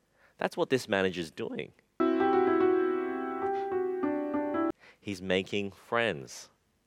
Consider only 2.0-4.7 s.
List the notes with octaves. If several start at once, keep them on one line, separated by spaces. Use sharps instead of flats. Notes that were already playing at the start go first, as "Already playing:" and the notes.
Already playing: C4 E4 F#4
G4
F#4
E4
F#4
G4
F#4
D4
D4
E4